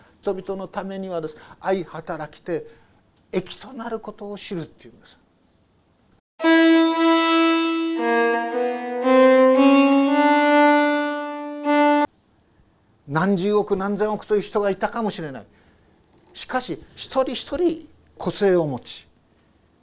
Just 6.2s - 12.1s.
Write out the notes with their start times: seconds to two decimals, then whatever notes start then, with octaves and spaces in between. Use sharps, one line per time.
6.41 E4
6.93 E4
7.98 A#3
8.51 B3
9.03 C4
9.56 C#4
10.08 D4
11.66 D4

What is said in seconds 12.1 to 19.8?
何十億何千億という人がいたかもしれないしかし一人一人個性を持ち